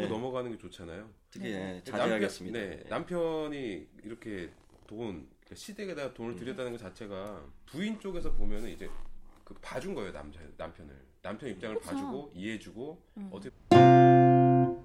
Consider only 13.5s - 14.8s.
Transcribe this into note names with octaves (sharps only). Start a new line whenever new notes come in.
C3 F4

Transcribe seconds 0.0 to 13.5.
네. 넘어가는 게 좋잖아요. 특히 예, 남편, 자제하겠습니다. 네, 남편이 이렇게 돈 시댁에다가 돈을 들였다는 것 자체가 부인 쪽에서 보면은 이제 그 봐준 거예요 남자 남편을 남편 입장을 그쵸. 봐주고 이해해주고 어떻게